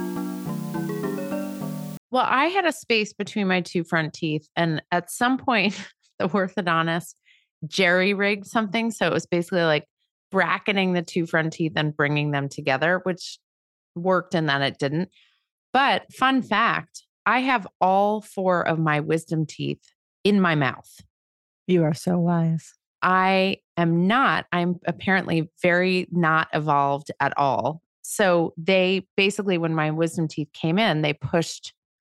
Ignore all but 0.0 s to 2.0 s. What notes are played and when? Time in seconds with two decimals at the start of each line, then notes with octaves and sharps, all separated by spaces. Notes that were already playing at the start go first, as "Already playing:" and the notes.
Already playing: F#3 B3 D4 F4
0.16 F#3 B3 D4
0.46 D#3 F#3 A3
0.74 D#3 F#3 A3 E4
0.89 G#4
1.03 G3 B3 D4 G4
1.18 C#5
1.31 G3 B3 D4 D5
1.61 D#3 G3 B3